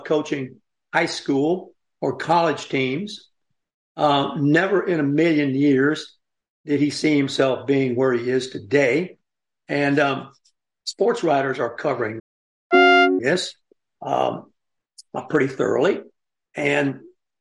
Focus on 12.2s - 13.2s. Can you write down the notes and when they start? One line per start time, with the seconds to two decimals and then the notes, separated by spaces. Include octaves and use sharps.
12.73 C#4 F#4 F5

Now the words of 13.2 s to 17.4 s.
this um, pretty thoroughly. And